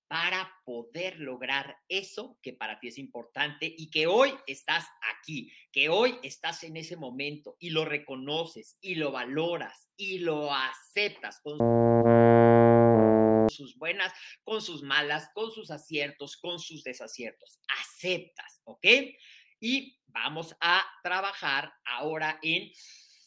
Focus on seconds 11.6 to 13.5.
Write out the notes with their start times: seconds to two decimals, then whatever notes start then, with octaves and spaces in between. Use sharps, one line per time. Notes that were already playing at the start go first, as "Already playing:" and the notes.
Already playing: A#2
12.03 A#2
12.95 A2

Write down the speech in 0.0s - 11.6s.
para poder lograr eso que para ti es importante y que hoy estás aquí, que hoy estás en ese momento y lo reconoces y lo valoras y lo aceptas con